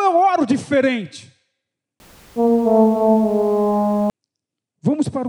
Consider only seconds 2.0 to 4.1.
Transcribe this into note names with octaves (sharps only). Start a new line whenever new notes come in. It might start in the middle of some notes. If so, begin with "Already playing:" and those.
A#3
A3
A3
G#3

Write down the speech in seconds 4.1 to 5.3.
Vamos para